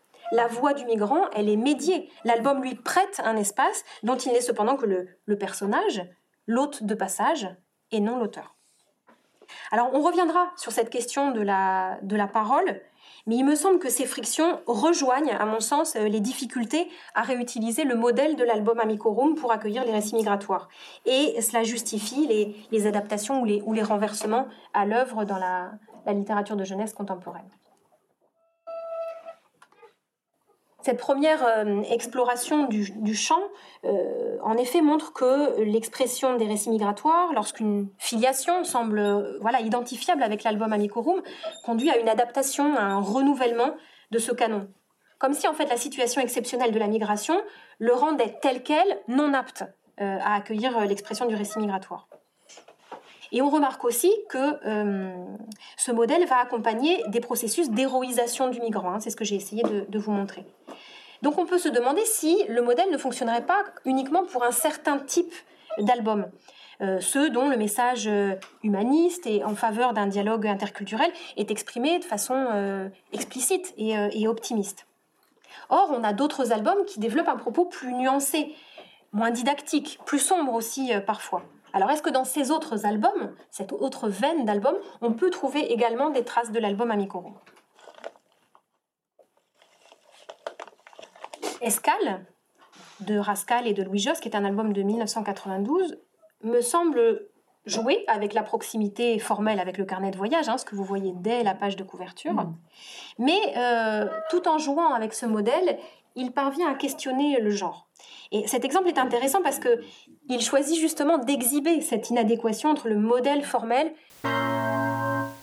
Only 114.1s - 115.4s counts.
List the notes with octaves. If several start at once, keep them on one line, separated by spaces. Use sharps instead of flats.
A#2 C#4 E5 A#5 C6 G6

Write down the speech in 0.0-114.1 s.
La voix du migrant, elle est médiée. L'album lui prête un espace dont il n'est cependant que le, personnage, l'hôte de passage, et non l'auteur. Alors on reviendra sur cette question de la parole, mais il me semble que ces frictions rejoignent, à mon sens, euh, les difficultés à réutiliser le modèle de l'album Amicorum pour accueillir les récits migratoires. Et cela justifie les, adaptations ou les, renversements à l'œuvre dans la littérature de jeunesse contemporaine. Cette première euh, exploration du, champ, euh, en effet, montre que l'expression des récits migratoires, lorsqu'une filiation semble euh, voilà identifiable avec l'album Amicorum, conduit à une adaptation, à un renouvellement de ce canon. Comme si en fait la situation exceptionnelle de la migration le rendait tel quel non apte à accueillir l'expression du récit migratoire. Et on remarque aussi que ce modèle va accompagner des processus d'héroïsation du migrant. Hein, c'est ce que j'ai essayé de vous montrer. Donc on peut se demander si le modèle ne fonctionnerait pas uniquement pour un certain type d'album. Euh, ceux dont le message euh, humaniste et en faveur d'un dialogue interculturel est exprimé de façon euh, explicite et, optimiste. Or, on a d'autres albums qui développent un propos plus nuancé, moins didactique, plus sombre aussi parfois. Alors, est-ce que dans ces autres albums, cette autre veine d'albums, on peut trouver également des traces de l'album Amicoro Escale de Rascal et de Louis Josse, qui est un album de 1992, me semble jouer avec la proximité formelle avec le carnet de voyage, hein, ce que vous voyez dès la page de couverture. Mm. Mais euh, tout en jouant avec ce modèle, il parvient à questionner le genre. Et cet exemple est intéressant parce que il choisit justement d'exhiber cette inadéquation entre le modèle formel